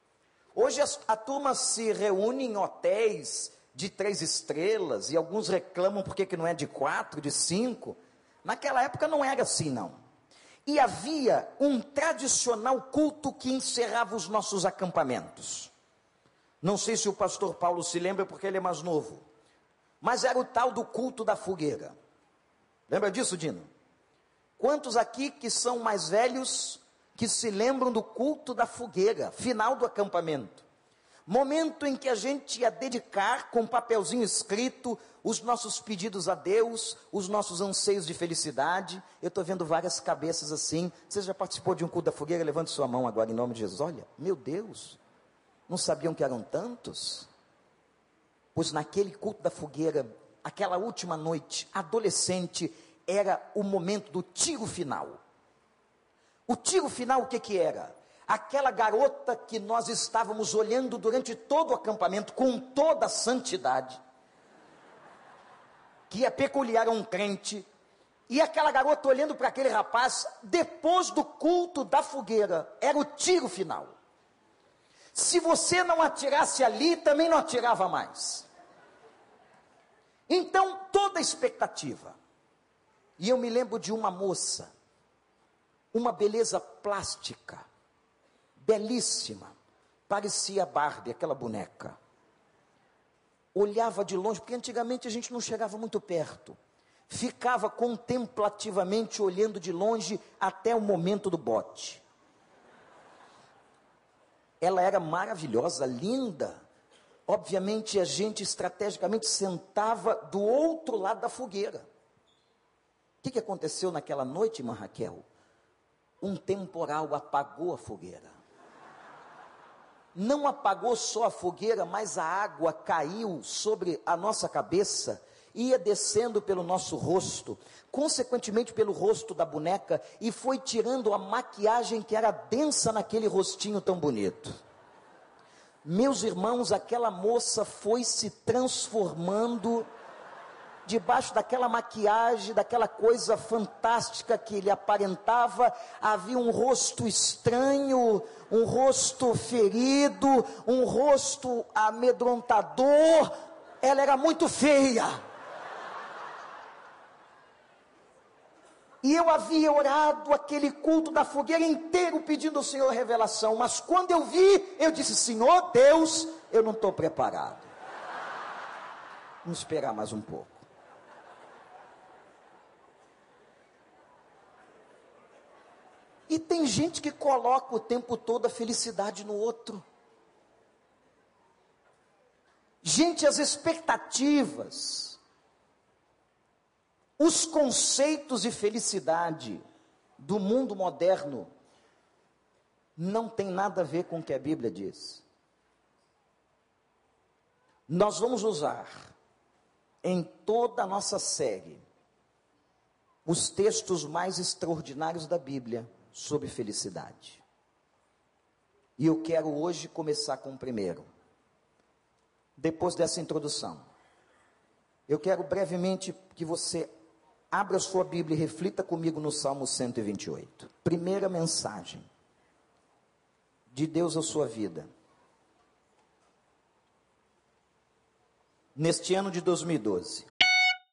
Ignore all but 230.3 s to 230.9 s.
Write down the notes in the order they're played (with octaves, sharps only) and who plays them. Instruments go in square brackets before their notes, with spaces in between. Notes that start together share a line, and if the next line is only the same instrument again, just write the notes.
[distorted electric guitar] F#5